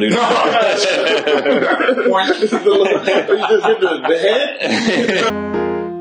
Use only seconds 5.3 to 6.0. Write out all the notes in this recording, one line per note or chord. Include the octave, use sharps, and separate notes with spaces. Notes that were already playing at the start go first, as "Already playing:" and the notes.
Already playing: F2 G#3
F3 G#4 A#4